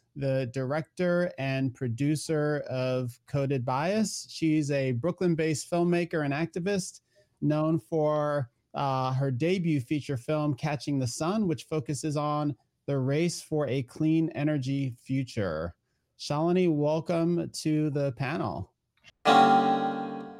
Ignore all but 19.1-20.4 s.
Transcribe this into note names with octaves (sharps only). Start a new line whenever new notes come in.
D3 D#3 G3 A#3 C4 C#4